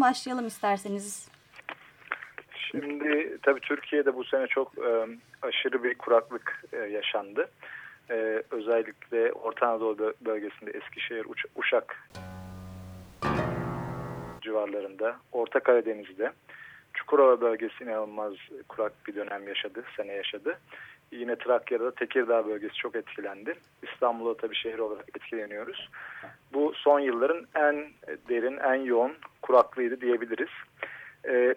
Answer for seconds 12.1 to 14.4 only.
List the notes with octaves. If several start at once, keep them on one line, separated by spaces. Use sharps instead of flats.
F#2
G1 D2 F3 F#3 C#4 D6
A#1 E2 C3 F4 D#5